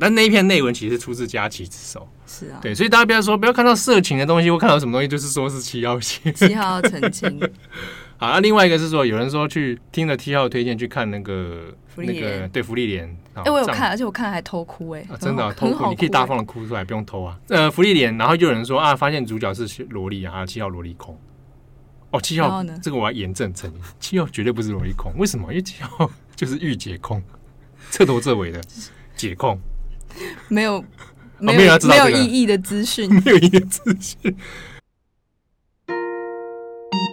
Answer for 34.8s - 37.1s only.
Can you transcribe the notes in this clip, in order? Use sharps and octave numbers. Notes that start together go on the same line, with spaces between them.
F4 A#4
F#3 G3 A#5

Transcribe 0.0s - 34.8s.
但那一篇内文其实出自佳琪之手，是啊，对，所以大家不要说不要看到色情的东西，或看到什么东西就是说是七号线，七号澄清。好，那另外一个是说，有人说去听了七号推荐去看那个那个对芙莉莲，哎、欸，我有看，而且我看还偷哭哎、欸啊，真的、啊、偷哭，你可以大方的哭出来，不用偷啊。呃，福利莲，然后就有人说啊，发现主角是萝莉啊，七号萝莉控。哦，七号这个我要严正承认，七号绝对不是萝莉控，为什么？因为七号 就是御姐控，彻头彻尾的解控，没有没有、没有意义的资讯， 没有意义的资讯。